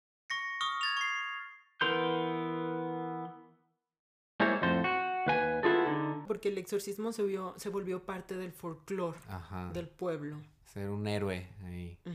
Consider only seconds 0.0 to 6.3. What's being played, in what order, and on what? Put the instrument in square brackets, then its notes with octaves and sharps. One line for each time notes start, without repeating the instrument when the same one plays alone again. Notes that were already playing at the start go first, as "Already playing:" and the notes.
[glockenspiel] C#6 A#6 C#7
C#6 D#6 F6
G#6 A6 F7
C#6 C7
[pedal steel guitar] E3 B3 A#4 C6 G6
[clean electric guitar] G3 G#3 A#3 E4 C5 C#5
F2 A2 A4 C5
F#4
D#2 B4 G#5
B3 E4 F4 G#4 A4
D3 D#4